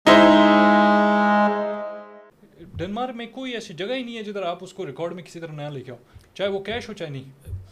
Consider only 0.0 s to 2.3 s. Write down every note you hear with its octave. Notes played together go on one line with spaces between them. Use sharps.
G#3 D#4 E4 C5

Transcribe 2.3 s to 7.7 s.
ڈنمارک میں کوئی ایسی جگہ ہی نہیں ہے جدھر آپ اس کو ریکارڈ میں کسی طرح نیا لے کے آؤ چاہے وہ کیش ہو چاہے نہیں۔